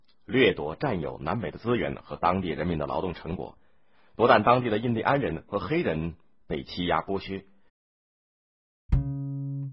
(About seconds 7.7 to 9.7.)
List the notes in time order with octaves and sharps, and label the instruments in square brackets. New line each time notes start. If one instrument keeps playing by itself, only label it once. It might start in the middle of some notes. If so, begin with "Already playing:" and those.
[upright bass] C#3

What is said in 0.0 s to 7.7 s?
掠夺占有南美的资源和当地人民的劳动成果。不但当地的印第安人和黑人被欺压剥削，